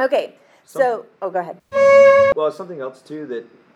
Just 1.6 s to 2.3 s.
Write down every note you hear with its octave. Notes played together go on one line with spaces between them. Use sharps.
C#5